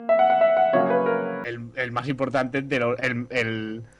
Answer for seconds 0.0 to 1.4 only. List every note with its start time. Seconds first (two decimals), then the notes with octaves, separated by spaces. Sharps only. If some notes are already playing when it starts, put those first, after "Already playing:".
Already playing: A#3
0.09 E5
0.19 F#5
0.30 F#5
0.41 E5
0.57 F#5
0.73 C#3 F#3 A#3 C#5
0.90 B4
1.06 A#4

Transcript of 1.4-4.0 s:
el, el- el más importante de lo, el, el-